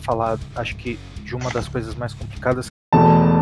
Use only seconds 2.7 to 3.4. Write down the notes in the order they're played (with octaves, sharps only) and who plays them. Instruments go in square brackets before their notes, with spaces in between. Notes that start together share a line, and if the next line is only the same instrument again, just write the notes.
[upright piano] E1 E2 B2 A3 A5